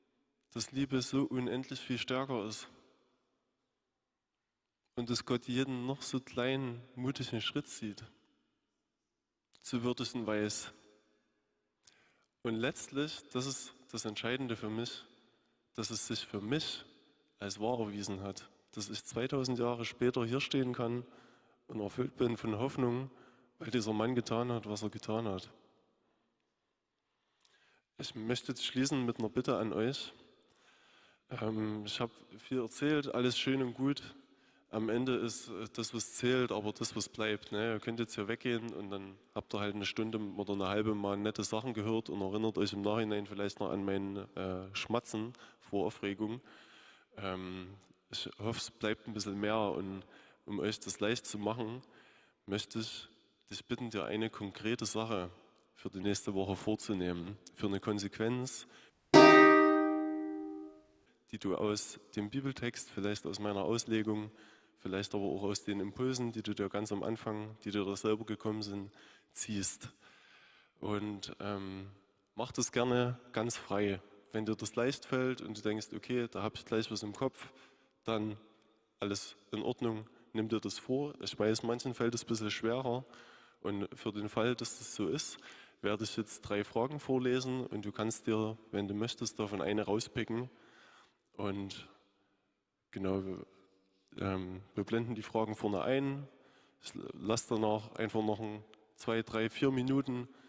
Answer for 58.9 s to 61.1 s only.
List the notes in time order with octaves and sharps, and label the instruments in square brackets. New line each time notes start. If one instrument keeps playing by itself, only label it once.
[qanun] D#4 G4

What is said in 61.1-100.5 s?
die du aus dem Bibeltext, vielleicht aus meiner Auslegung, vielleicht aber auch aus den Impulsen, die du dir ganz am Anfang, die dir da selber gekommen sind, ziehst. Und ähm, mach das gerne ganz frei. Wenn dir das leicht fällt und du denkst, okay, da habe ich gleich was im Kopf, dann alles in Ordnung, nimm dir das vor. Ich weiß, manchen fällt es ein bisschen schwerer. Und für den Fall, dass das so ist, werde ich jetzt drei Fragen vorlesen und du kannst dir, wenn du möchtest, davon eine rauspicken. Und genau, ähm, wir blenden die Fragen vorne ein. Ich lasse danach einfach noch ein, zwei, drei, vier Minuten,